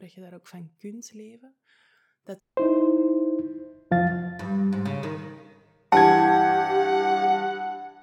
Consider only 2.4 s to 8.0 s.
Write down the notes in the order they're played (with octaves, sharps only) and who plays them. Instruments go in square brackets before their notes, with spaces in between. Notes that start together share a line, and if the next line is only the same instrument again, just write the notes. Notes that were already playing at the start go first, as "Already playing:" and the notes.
[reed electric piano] D#4 E4 C5
C2 F2 F3 F5 A6
[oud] G2
G#2
C#3
D#3
[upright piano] G2 E3 G#6 [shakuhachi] G4 [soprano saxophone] F#5 [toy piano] A5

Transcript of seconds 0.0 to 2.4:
je daar ook van kunt leven, dat